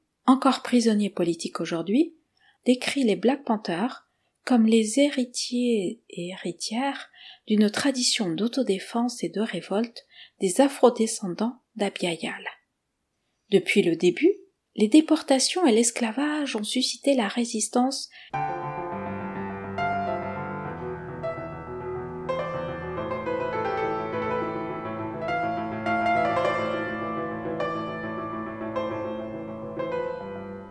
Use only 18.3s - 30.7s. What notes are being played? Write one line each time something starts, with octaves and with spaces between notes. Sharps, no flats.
D3 G5
F3
D3
F3
G2
G2
G2
G2
G2
G2
D3 F5
G2
F3 E5
G2
D3
D3
E2
B2
B2
E2
E2 E5
E2
E2
B2
B2
E2
B2
E2 C5
E2 D5
E2
E2
B2
A2 C5
E3 C5
A2 B4
E3 B4
A2 A4
G4
A2
A4
E3
A2
A2 B4
A4
E3 B4
E3
E3
E3
A2
A2
E3
E5
E3 F5
A2
A2
A2
A2 F5
A2 F5
E3 E5
A2 D5
C5
E3 D5
A2
A2
A2
E3
E3
A2
E3
E3 D5
A2
E3
A2
A2
A2
A2
A2
A2 C5
A2
A2
A2
E3
A2
E3
E3 C5
F3 B4
F3
G2
G2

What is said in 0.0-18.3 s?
encore prisonnier politique aujourd'hui, décrit les Black Panthers comme les héritiers et héritières d'une tradition d'autodéfense et de révolte des afrodescendants d'Abiayal. Depuis le début, les déportations et l'esclavage ont suscité la résistance